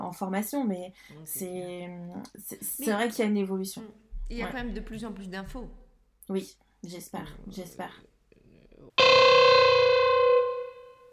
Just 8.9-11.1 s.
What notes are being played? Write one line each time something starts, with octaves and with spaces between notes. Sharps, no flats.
B4 C5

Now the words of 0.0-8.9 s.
en formation, mais c'est Mais- vrai qu'il y a une évolution. Il y a ouais. quand même de plus en plus d'infos. Oui, j'espère, Euh, j'espère. euh,